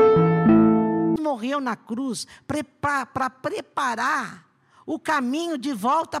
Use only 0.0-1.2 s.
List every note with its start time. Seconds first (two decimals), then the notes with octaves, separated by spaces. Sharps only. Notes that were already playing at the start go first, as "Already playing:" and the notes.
Already playing: A4
0.16 E3
0.46 A3 E4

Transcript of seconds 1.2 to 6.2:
morreu na cruz para preparar o caminho de volta